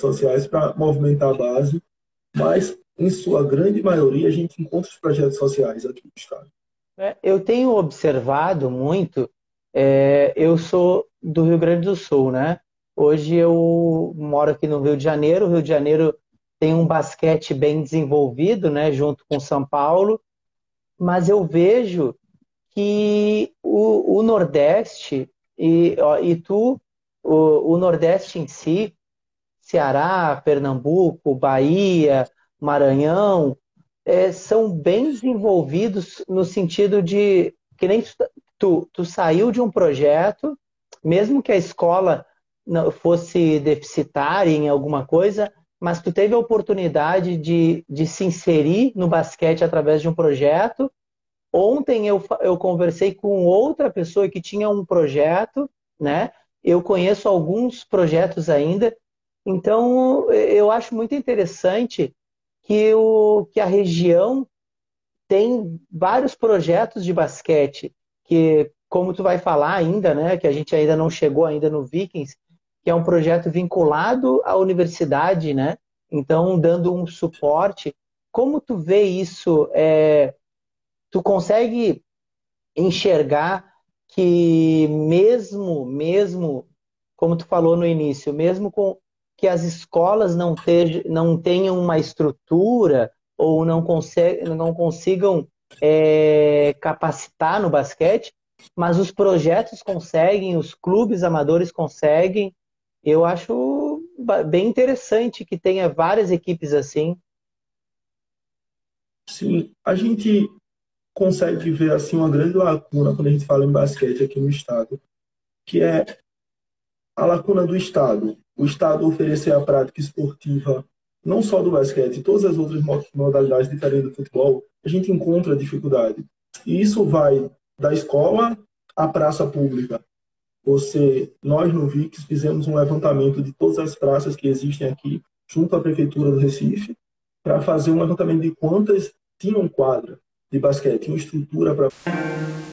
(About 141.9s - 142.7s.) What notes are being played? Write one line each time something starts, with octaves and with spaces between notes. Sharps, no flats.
F3
D#3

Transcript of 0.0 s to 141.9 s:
sociais para movimentar a base, mas em sua grande maioria a gente encontra os projetos sociais aqui no estado. É, eu tenho observado muito, é, eu sou do Rio Grande do Sul, né? Hoje eu moro aqui no Rio de Janeiro, o Rio de Janeiro tem um basquete bem desenvolvido, né, junto com São Paulo, mas eu vejo que o, o Nordeste e, ó, e tu, o, o Nordeste em si, Ceará, Pernambuco, Bahia, Maranhão, é, são bem desenvolvidos no sentido de que nem tu, tu, saiu de um projeto, mesmo que a escola fosse deficitária em alguma coisa, mas tu teve a oportunidade de, de se inserir no basquete através de um projeto Ontem eu, eu conversei com outra pessoa que tinha um projeto, né? Eu conheço alguns projetos ainda, então eu acho muito interessante que, o, que a região tem vários projetos de basquete, que, como tu vai falar ainda, né? Que a gente ainda não chegou ainda no Vikings, que é um projeto vinculado à universidade, né? Então, dando um suporte. Como tu vê isso? É, tu consegue enxergar que mesmo, mesmo, como tu falou no início, mesmo com que as escolas não, não tenham uma estrutura ou não, consegue, não consigam é, capacitar no basquete, mas os projetos conseguem, os clubes amadores conseguem. Eu acho bem interessante que tenha várias equipes assim. Sim, a gente consegue ver assim uma grande lacuna quando a gente fala em basquete aqui no estado, que é a lacuna do estado. O estado oferecer a prática esportiva não só do basquete, todas as outras modalidades diferentes do futebol, a gente encontra dificuldade. E isso vai da escola à praça pública. Você, nós no VIX fizemos um levantamento de todas as praças que existem aqui, junto à prefeitura do Recife, para fazer um levantamento de quantas tinham quadra de basquete, uma estrutura para a